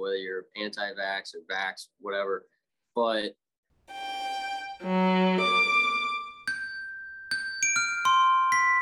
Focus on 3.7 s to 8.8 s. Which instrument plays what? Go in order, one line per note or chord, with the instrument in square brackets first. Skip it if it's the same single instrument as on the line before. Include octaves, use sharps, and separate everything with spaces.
[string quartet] G5
F#3
D6
[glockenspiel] G6
G6
D7
F6
C6
B6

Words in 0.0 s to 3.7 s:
whether you're anti-vax or vax, whatever. But